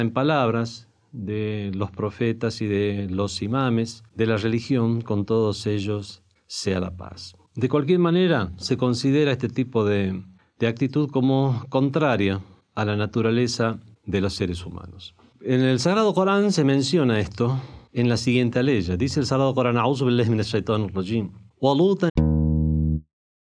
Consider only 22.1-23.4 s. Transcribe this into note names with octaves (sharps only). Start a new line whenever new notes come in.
D#2